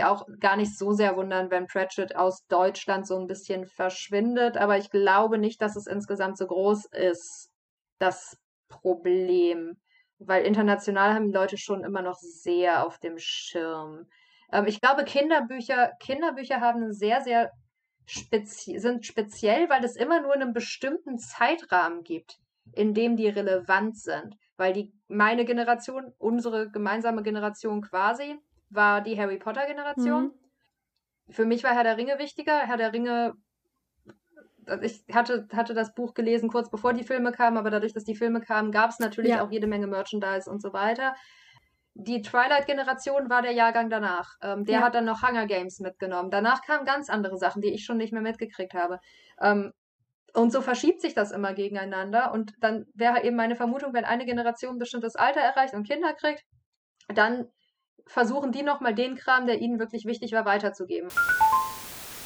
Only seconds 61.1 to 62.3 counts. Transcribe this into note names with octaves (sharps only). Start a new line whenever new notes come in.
F6
F#6
A5
C6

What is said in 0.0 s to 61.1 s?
auch gar nicht so sehr wundern, wenn Pratchett aus Deutschland so ein bisschen verschwindet, aber ich glaube nicht, dass es insgesamt so groß ist, das Problem, weil international haben die Leute schon immer noch sehr auf dem Schirm. Ähm, ich glaube, Kinderbücher, Kinderbücher haben sehr, sehr spezi sind speziell, weil es immer nur einen bestimmten Zeitrahmen gibt, in dem die relevant sind. Weil die, meine Generation, unsere gemeinsame Generation quasi, war die Harry Potter Generation. Mhm. Für mich war Herr der Ringe wichtiger. Herr der Ringe, ich hatte, hatte das Buch gelesen kurz bevor die Filme kamen, aber dadurch, dass die Filme kamen, gab es natürlich ja. auch jede Menge Merchandise und so weiter die Twilight-Generation war der Jahrgang danach. Ähm, der ja. hat dann noch Hunger Games mitgenommen. Danach kamen ganz andere Sachen, die ich schon nicht mehr mitgekriegt habe. Ähm, und so verschiebt sich das immer gegeneinander. Und dann wäre eben meine Vermutung, wenn eine Generation ein bestimmtes Alter erreicht und Kinder kriegt, dann versuchen die nochmal den Kram, der ihnen wirklich wichtig war, weiterzugeben.